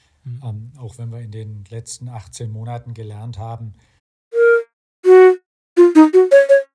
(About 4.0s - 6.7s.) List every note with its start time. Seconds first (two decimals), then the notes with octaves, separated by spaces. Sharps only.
4.34 A#4
5.05 F#4
5.77 F4
5.95 D#4
6.13 F#4
6.32 C#5
6.49 C#5